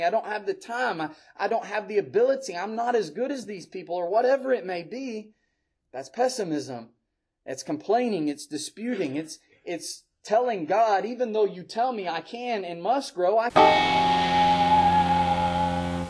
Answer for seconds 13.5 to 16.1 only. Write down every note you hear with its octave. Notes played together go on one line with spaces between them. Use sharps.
F2 D#4 F#4 G4 A4 G#5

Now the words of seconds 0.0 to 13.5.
I don't have the time. I, I don't have the ability. I'm not as good as these people or whatever it may be. That's pessimism. It's complaining. It's disputing. It's, it's telling God, even though you tell me I can and must grow, I